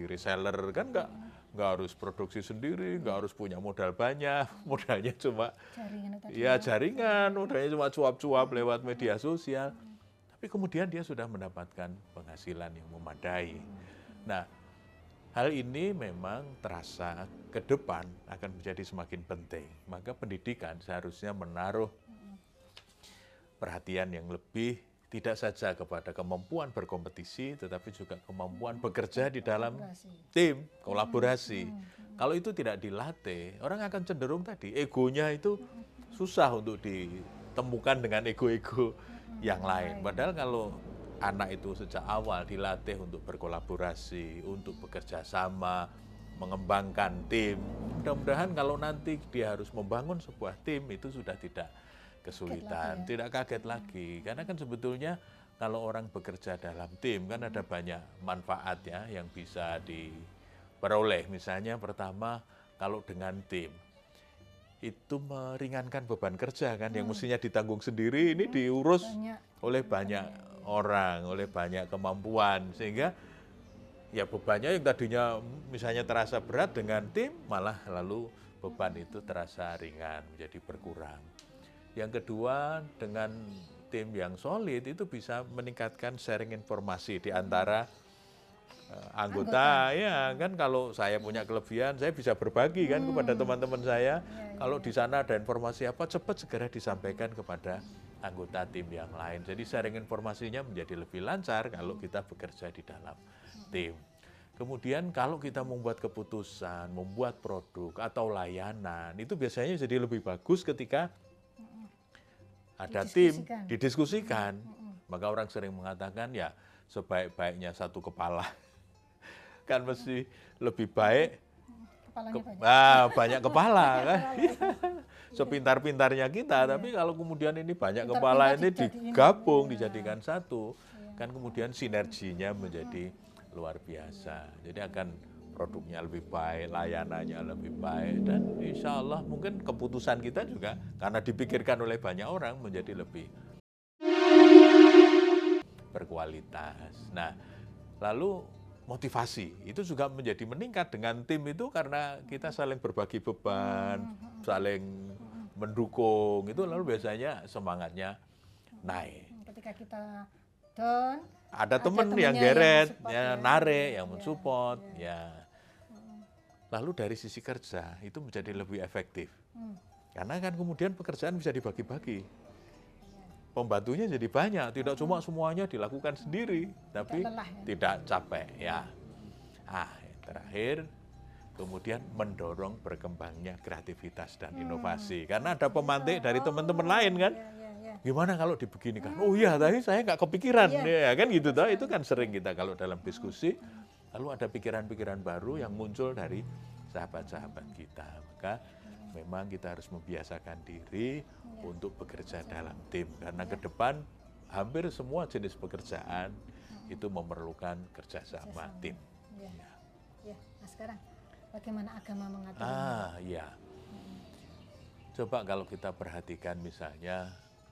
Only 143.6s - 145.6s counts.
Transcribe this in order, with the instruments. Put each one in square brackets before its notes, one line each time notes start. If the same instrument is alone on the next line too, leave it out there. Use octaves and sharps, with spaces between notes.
[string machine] D#4 F4 F#4